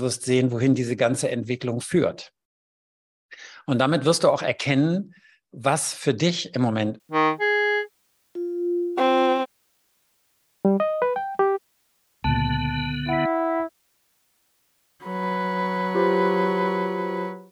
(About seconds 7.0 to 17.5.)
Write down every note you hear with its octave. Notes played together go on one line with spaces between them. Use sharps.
D#3
G#4
F4
C4
G3
D#5
B4
G5
G4
C#2 A#2 D3 B3 A5
E4 F#5 B6
F#3 B4
F4 G4 C5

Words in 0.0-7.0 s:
wirst sehen, wohin diese ganze Entwicklung führt. Und damit wirst du auch erkennen, was für dich im Moment